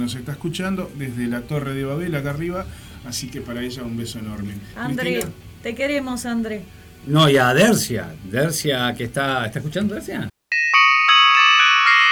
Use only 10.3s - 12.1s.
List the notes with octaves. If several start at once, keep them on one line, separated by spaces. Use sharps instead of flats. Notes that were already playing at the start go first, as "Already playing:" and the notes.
A#6 B6 D#7 E7
C#6 D#6 C#7 D7 F#7
D#6 E6 G#6 D#7 F#7
D6 A6 E7
F#6 G#6 D7 D#7
D6 F6 A#6 C7